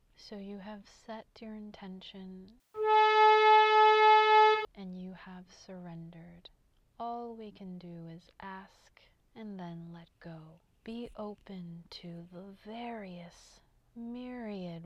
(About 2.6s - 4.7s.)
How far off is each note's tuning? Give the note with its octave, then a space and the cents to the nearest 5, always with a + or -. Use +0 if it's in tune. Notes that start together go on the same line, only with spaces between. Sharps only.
A4 -40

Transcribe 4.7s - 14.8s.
and you have surrendered. All we can do is ask and then let go. Be open to the various myriad